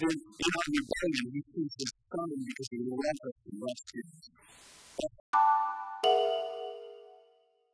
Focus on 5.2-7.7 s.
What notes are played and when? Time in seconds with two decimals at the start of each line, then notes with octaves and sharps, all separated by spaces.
5.33 G5 A5 B5 D6 F#6
6.03 G#4 A#4 E5 F#5 F7 F#7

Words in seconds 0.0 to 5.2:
then in our rebellion, He sends His Son because He loves us and rescues us. That's